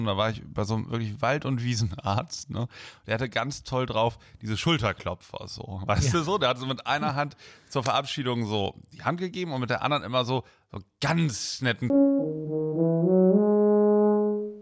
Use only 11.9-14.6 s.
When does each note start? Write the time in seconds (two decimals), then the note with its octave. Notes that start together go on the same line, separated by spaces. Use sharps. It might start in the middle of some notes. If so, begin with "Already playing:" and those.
Already playing: C#4
12.20 D#3
12.47 D#3
12.76 E3
13.05 F#3
13.33 G#3